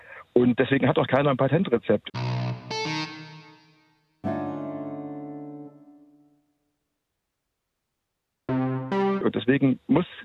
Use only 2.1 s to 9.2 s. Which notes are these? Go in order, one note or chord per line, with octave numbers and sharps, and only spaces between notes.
B1
A4
D#3
D3 A3 C#4 D#4 F4
C3
G3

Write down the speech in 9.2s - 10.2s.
Und deswegen muss